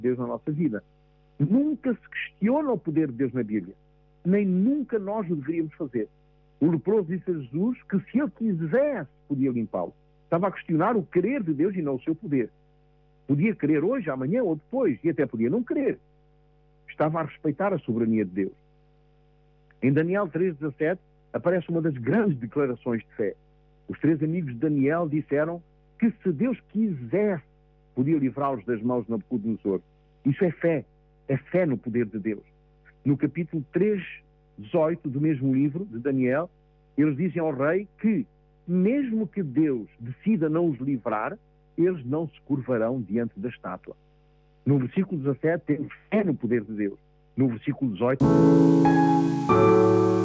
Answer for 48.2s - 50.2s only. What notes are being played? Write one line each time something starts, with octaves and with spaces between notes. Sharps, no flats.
C#3 E3 A3
G#5
A2 F#3 A3 D6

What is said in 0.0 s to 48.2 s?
de Deus na nossa vida. Nunca se questiona o poder de Deus na Bíblia. Nem nunca nós o deveríamos fazer. O leproso disse a Jesus que se ele quisesse, podia limpá-lo. Estava a questionar o querer de Deus e não o seu poder. Podia querer hoje, amanhã ou depois, e até podia não querer. Estava a respeitar a soberania de Deus. Em Daniel 3,17 aparece uma das grandes declarações de fé. Os três amigos de Daniel disseram que se Deus quisesse, podia livrá-los das mãos de Nabucodonosor. Isso é fé, é fé no poder de Deus. No capítulo 3, 18 do mesmo livro de Daniel, eles dizem ao rei que, mesmo que Deus decida não os livrar, eles não se curvarão diante da estátua. No versículo 17 temos fé no poder de Deus. No versículo 18